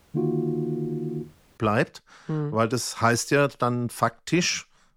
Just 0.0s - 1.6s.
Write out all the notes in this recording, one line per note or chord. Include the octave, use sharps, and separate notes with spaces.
D3 D#3 A#3 D#4 F4 F#4